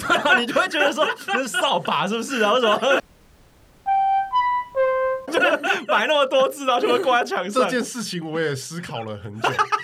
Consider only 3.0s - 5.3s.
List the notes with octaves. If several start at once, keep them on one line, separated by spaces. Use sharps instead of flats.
G5
B5
C5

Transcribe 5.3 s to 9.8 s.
就买那么多字，然后就会挂在墙上。这件事情我也思考了很久，